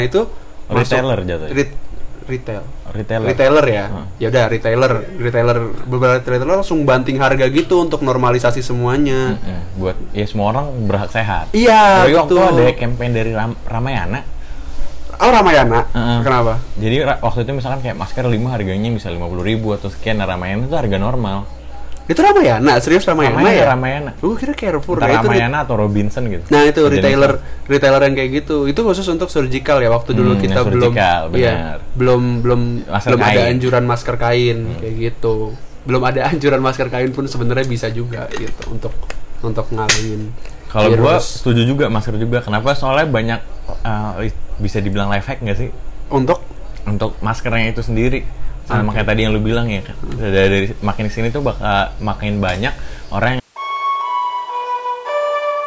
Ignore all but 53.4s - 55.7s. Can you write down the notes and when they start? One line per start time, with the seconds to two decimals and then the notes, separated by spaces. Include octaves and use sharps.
53.58 C#6
54.03 B5
54.52 B4
55.06 D5